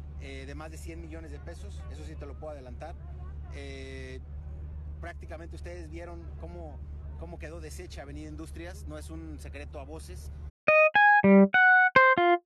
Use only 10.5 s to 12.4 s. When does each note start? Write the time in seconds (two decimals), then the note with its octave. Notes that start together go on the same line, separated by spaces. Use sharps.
10.68 D#5
10.95 G#5
11.24 G3
11.54 F#5
11.96 C5
12.18 F4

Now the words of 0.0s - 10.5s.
de más de 100 millones de pesos, eso sí te lo puedo adelantar. prácticamente ustedes vieron cómo cómo quedó deshecha Avenida Industrias, no es un secreto a voces.